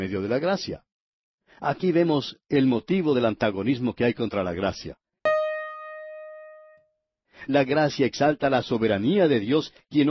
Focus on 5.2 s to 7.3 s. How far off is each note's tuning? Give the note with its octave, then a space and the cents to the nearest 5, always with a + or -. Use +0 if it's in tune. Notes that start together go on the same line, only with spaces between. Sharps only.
D#5 -10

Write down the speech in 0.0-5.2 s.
medio de la gracia. Aquí vemos el motivo del antagonismo que hay contra la gracia.